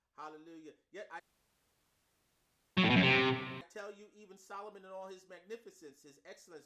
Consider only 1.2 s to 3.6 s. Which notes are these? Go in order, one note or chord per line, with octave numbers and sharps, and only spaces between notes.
F#3
A2
B2
F#2
C3